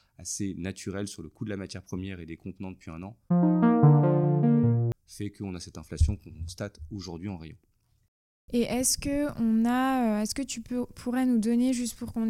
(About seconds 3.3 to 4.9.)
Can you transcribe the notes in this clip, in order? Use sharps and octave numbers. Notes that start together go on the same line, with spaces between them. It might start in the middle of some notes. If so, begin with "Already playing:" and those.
Already playing: F3
D#4
A#3
D3
F3
D3
A#3
A#2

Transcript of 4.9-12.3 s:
fait qu'on a cette inflation qu'on constate aujourd'hui en rayon. Et est-ce que on a, euh, est-ce que tu pourrais nous donner juste pour qu'on